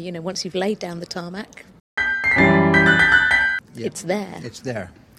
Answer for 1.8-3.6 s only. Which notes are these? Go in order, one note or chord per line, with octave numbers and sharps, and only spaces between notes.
G6 B6
C7
B6
F#2 E3 G3 A6 C7
G6 B6
F#6 A6
G6 B6
F#6 A6
G6 B6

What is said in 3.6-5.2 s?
yeah, it's there. It's there.